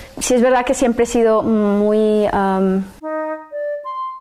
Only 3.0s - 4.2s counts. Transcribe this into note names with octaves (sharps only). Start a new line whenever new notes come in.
D#4
D5
C6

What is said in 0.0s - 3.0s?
Sí, es verdad que siempre he sido muy um,